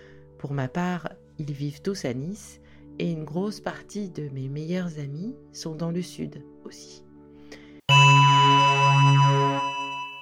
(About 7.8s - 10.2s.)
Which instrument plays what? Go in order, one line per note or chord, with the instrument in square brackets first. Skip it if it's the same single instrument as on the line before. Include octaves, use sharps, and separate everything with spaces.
[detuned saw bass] C#3 [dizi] B5 [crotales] E7 F#7